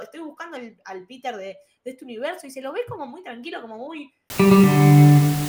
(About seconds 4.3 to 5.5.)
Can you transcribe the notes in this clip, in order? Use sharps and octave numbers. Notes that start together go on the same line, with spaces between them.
G3
G3
D3